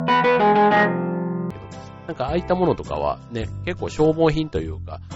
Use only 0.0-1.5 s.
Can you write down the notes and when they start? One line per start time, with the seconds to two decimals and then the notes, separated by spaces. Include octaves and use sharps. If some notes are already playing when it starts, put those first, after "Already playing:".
Already playing: E2
0.08 B3 B4
0.24 B3 B4
0.40 G#3 G#4
0.56 G#3 G#4
0.70 C2 C3 F3 G#3 G#4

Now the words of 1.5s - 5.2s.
なんかああいったものとかはね、結構消耗品というか、